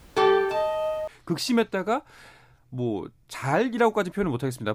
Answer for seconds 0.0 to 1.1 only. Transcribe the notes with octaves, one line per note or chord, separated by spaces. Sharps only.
G3 G4 A4
D#5 A5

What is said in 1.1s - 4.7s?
극심했다가 뭐 잘이라고까지 표현을 못하겠습니다.